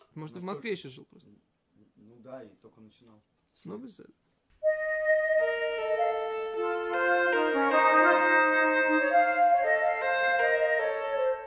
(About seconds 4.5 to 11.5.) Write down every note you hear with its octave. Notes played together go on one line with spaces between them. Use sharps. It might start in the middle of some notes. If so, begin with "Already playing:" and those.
D#5
A#4
A4 D#5
D#5
F5
F4 A4
C5
D#4 A#4
C#4
D#4 C5
D#4
F4
D#4 C5
D#4
C#5
F5
C#5
A4 D#5
F5
C5
A#4 D#5
D#5
A4 C#5
C5